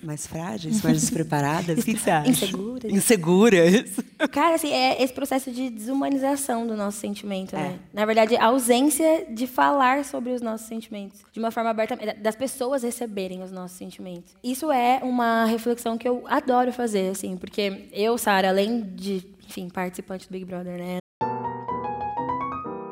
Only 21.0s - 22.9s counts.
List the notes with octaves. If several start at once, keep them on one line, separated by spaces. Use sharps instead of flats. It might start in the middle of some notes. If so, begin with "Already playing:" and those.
B2 G3 A#3 A5
A#5
E2 B2 G3 A#3 B5
G#5
G#5
E2 C3 E3 A#5
B5
C#6
D#6
E3 G3 A#3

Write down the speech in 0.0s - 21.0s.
Mais frágeis, mais despreparadas. o que, você acha? Inseguras. Inseguras. Cara, assim, é esse processo de desumanização do nosso sentimento, né? É. Na verdade, a ausência de falar sobre os nossos sentimentos. De uma forma aberta, das pessoas receberem os nossos sentimentos. Isso é uma reflexão que eu adoro fazer, assim, porque eu, Sara, além de enfim, participante do Big Brother, né?